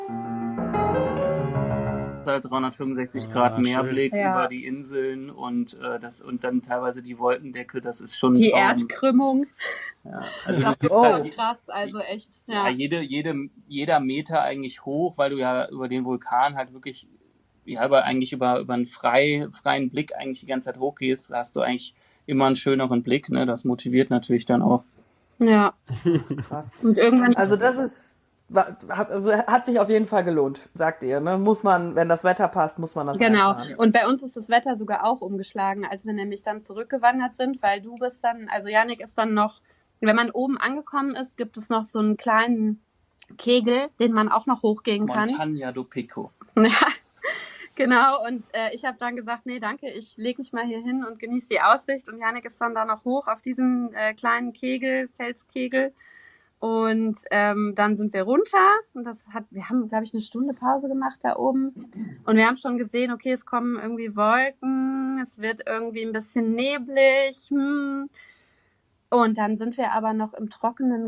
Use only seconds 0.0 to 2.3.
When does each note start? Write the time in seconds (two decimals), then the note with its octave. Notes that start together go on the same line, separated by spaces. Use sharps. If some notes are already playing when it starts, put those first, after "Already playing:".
Already playing: G4
0.08 A#2
0.25 A#2
0.41 A#2
0.58 A#1
0.73 F1 G#4
0.89 D#3
0.94 C5
1.06 D#2
1.17 C#5
1.22 D#2
1.38 C#3
1.55 C#2
1.70 C#2
1.86 C#2